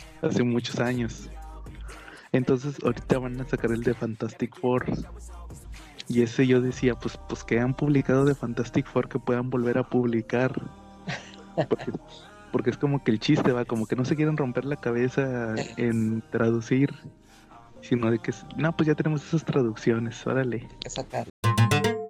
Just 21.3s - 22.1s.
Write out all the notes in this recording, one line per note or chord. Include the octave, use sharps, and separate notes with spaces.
A#2
A#2
D3
A#3